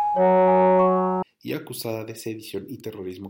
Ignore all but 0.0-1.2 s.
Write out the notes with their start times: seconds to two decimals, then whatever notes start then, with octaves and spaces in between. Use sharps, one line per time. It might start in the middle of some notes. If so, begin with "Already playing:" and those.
Already playing: G#5
0.16 F#3 C#5
0.48 G#5
0.79 C#6